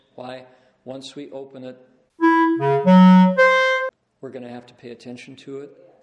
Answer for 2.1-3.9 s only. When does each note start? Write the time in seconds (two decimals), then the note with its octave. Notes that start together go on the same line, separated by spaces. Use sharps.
2.21 E4
2.58 C#3
2.86 F#3
3.38 C5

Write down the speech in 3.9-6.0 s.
we're going to have to pay attention to it.